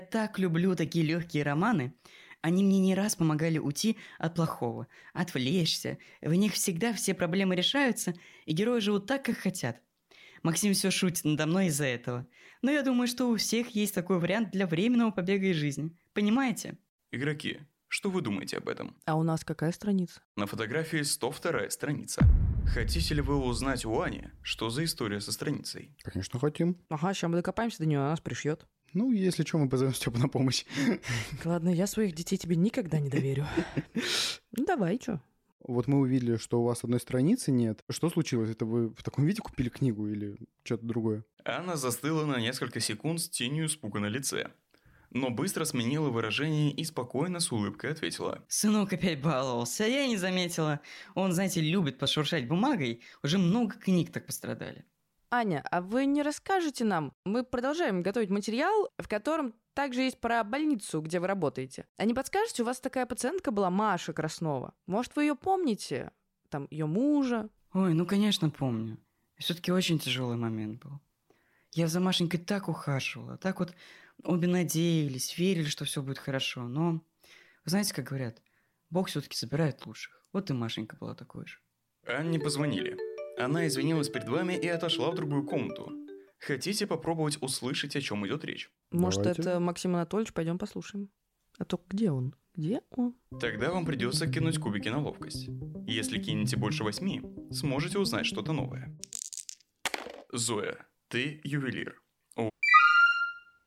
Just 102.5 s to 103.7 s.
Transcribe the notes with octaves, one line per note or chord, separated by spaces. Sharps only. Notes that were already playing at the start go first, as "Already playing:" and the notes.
D7
B6
D#6
F6